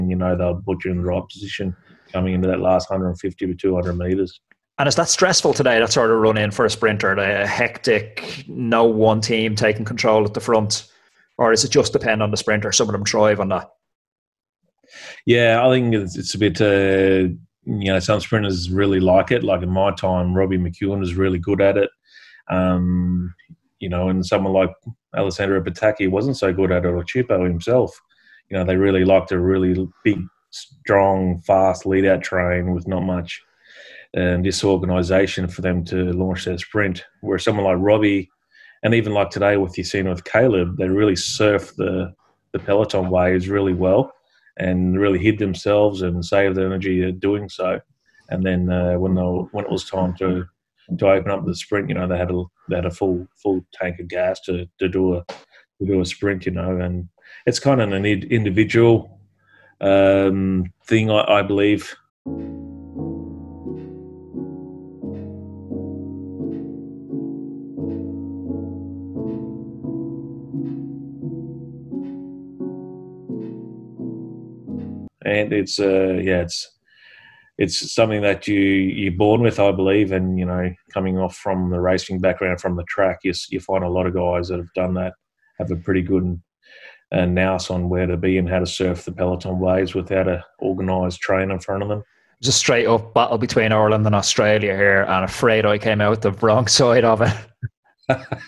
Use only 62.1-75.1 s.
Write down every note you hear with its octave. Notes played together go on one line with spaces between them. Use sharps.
E2 D#3 A3 C#4
E2 D#3 A3 C#4
D#3 F#3 C#4 F#4
D#3 F#3 C#4 F#4
F#2 C#3 G#3 D#4 F#4
F#2 C#3 G#3 D#4 F#4
C#3 E3 A3 C#4 F#4
C#3 E3 A3 C#4 F#4
F#2 E3 A3 C#4
F#2 E3 A3 C#4
C#2 B2 A3 E4
C#2 B2 A3 E4
C#2 C#3 E3 B3
C#2 C#3 E3 B3
C#3 F#3 C#4 F#4
C#3 F#3 C#4 F#4
B2 F#3 A3 E4
B2 F#3 A3 E4
F#2 D#3 G#3 B3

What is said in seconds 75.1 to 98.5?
and it's uh, yeah, it's it's something that you you're born with, I believe, and you know, coming off from the racing background from the track, you you find a lot of guys that have done that have a pretty good uh, nous on where to be and how to surf the peloton waves without a organised train in front of them. Just straight up battle between Ireland and Australia here, and afraid I came out the wrong side of it.